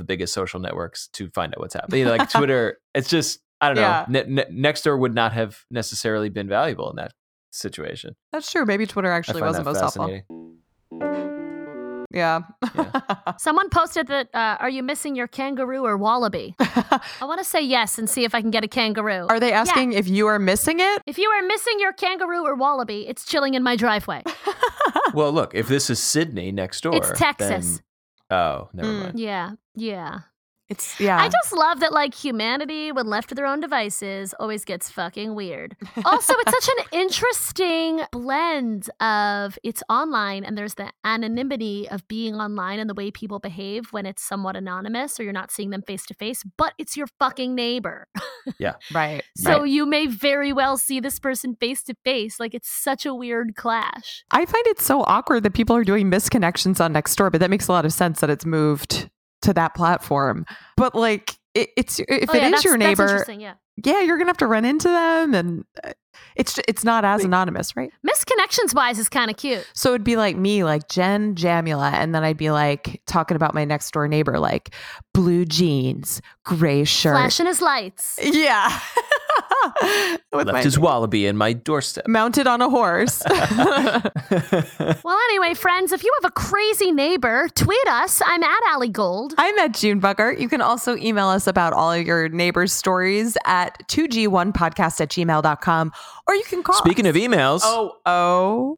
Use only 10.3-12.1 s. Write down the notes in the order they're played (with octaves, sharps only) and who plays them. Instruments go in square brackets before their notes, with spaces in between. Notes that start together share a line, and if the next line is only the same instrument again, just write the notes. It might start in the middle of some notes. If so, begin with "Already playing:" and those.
Already playing: [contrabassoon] E2
E2
[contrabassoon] F#2 [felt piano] D4
[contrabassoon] E3
D3
B2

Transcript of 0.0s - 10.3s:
biggest social networks to find out what's happening. You know, like Twitter. It's just I don't know. Yeah. Ne- ne- Nextdoor would not have necessarily been valuable in that situation. that's true. Maybe Twitter actually wasn't that most helpful. fascinating.